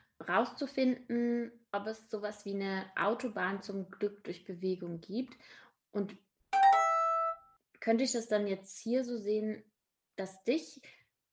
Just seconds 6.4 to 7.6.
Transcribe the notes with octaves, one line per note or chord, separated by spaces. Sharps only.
G5
A#5
E5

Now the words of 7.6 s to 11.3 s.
könnte ich das dann jetzt hier so sehen, dass dich